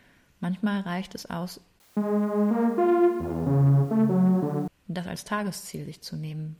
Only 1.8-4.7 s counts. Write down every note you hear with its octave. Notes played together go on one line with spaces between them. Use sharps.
G#3
A#3
F4
E2
C#3
A3
F#3
D3